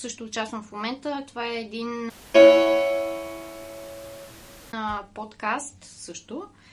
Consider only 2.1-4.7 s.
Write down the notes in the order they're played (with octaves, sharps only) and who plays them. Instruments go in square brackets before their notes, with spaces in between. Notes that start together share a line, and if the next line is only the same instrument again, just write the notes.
[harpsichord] C#4 E4 C#5 F#5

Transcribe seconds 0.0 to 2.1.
също участвам в момента, това е един